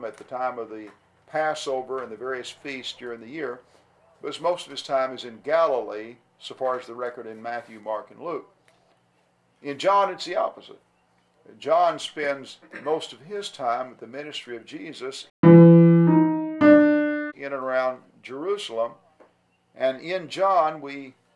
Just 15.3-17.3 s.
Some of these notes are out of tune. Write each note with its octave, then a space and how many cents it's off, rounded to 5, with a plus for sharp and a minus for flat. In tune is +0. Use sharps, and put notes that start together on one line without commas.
E3 +35
D#4 +15
D4 +20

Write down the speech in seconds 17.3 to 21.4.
in and around Jerusalem, and in John, we